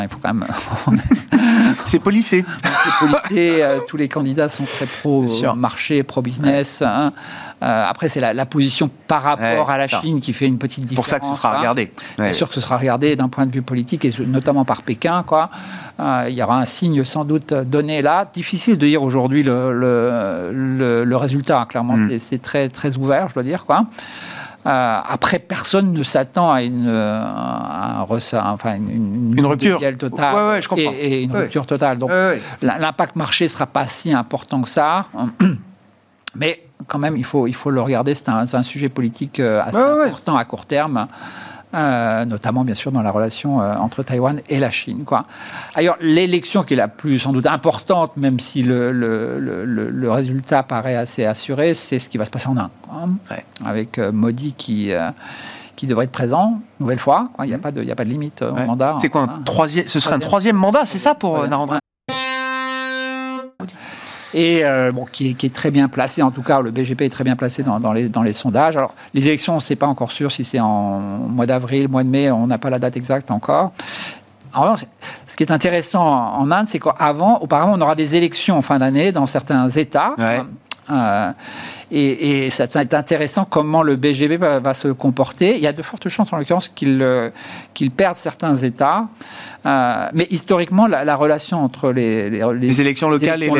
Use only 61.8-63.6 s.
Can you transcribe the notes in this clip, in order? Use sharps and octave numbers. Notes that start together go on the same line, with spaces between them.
C4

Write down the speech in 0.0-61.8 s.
hein, il faut quand même C'est policé. policiers, euh, tous les candidats sont très Bien sûr. pro-marché, pro-business. hein. Euh, après, c'est la, la position par rapport Ouais, à la ça. Chine qui fait une petite différence. pour ça que ce sera regardé. Ouais. Bien sûr que ce sera regardé d'un point de vue politique et notamment par Pékin. Quoi. Euh, il y aura un signe sans doute donné là. Difficile de dire aujourd'hui le, le, le- le résultat. hein. Clairement, Mm. c'est- très, très ouvert, je dois dire. Quoi. Euh, après, personne ne s'attend à une, à un ressa- enfin, une, une, Une rupture. totale Ouais, ouais, je comprends. Et, et une Ouais. rupture totale. Donc, l'impact marché ne sera pas si important que ça. Mais quand même, il faut, il faut le regarder. C'est un, sujet politique euh, assez ouais. important à court terme. euh, notamment bien sûr dans la relation euh, entre Taïwan et la Chine. Quoi. Ailleurs, l'élection qui est la plus sans doute importante, même si le, le, le- résultat paraît assez assuré, c'est ce qui va se passer en Inde, quoi. Ouais. avec euh, Modi qui, qui devrait être présent, nouvelle fois. Il n'y a, pas de- y a pas de limite au Ouais. mandat. C'est quoi un Voilà. troisième Ce serait un Troisième. mandat, c'est ça pour Narendra.